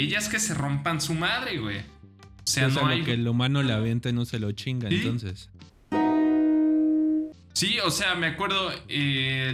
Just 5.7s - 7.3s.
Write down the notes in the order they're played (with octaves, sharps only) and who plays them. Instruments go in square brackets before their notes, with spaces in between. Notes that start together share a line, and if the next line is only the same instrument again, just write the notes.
[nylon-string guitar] D#4 F#4 B4 E5